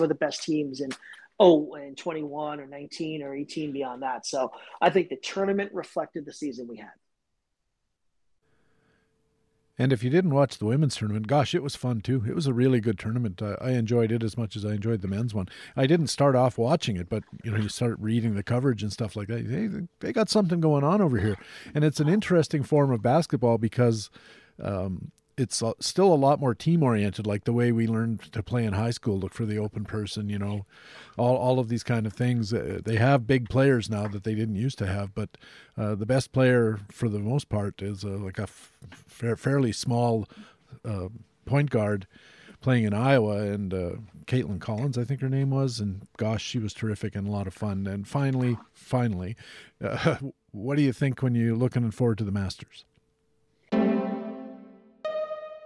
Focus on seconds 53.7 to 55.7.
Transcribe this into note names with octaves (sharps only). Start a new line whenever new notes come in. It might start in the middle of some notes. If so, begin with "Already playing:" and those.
G3 A3 C4
D#5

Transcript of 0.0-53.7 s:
of the best teams in oh, and 21 or 19 or 18 beyond that. So I think the tournament reflected the season we had. And if you didn't watch the women's tournament, gosh, it was fun too. It was a really good tournament. I, I, enjoyed it as much as I enjoyed the men's one. I didn't start off watching it, but you know, you start reading the coverage and stuff like that. They, they got something going on over here, and it's an interesting form of basketball because um, it's still a lot more team oriented, like the way we learned to play in high school. Look for the open person, you know, all all of these kind of things. Uh, they have big players now that they didn't used to have, but uh, the best player for the most part is uh, like a f- fairly small uh, point guard playing in Iowa, and uh, Caitlin Collins, I think her name was, and gosh, she was terrific and a lot of fun. And finally, finally, uh, what do you think when you're looking forward to the Masters?